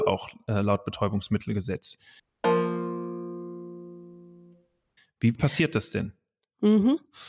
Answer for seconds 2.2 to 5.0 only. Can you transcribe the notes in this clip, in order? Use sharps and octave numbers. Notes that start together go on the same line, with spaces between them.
F3 A#3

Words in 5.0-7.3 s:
Wie passiert das denn? Mhm.